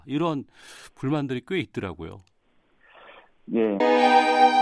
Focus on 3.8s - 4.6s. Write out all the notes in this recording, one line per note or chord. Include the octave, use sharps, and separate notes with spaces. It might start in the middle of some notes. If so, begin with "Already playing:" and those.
Already playing: B3 D#4 G#4
G5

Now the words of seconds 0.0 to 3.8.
이런 불만들이 꽤 있더라고요. 예,